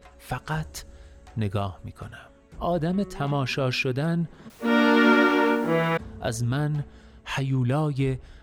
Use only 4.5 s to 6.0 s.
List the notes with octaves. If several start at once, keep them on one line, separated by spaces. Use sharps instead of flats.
A#3 D4 F#4 A#4
E3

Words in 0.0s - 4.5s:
فقط نگاه می کنم آدم تماشا شدن